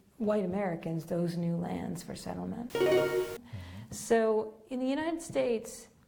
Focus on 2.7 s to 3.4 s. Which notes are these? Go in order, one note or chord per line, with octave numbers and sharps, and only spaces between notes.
A#4
F#4
D#5
F#4
A#4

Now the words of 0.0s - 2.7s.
white Americans those new lands for settlement.